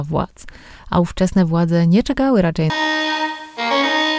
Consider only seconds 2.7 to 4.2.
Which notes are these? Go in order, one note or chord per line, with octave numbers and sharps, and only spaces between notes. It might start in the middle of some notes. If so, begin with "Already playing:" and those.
Already playing: D#4
A#3
C#4
D#4